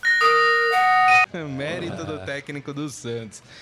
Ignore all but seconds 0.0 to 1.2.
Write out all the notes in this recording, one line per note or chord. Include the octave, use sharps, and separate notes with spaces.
F#6 A#6
A#4 D#6
F#5
A#6 D#7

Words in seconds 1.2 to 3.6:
Mérito do técnico do Santos.